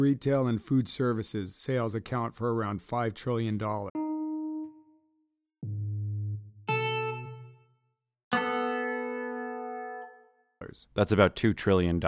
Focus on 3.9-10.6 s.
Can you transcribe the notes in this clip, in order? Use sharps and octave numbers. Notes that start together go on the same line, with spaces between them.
D#4
G#2
B2 A4
B3 A4